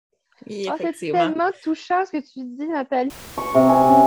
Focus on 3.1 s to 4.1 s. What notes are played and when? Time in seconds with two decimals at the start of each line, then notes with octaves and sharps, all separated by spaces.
3.38 C#6
3.55 C3
3.69 G#5
3.89 C#4